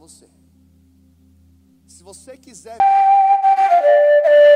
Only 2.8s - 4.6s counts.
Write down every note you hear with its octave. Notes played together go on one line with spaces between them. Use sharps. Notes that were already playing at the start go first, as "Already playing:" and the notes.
Already playing: G5
G5
G5
F5
D5
E5
D5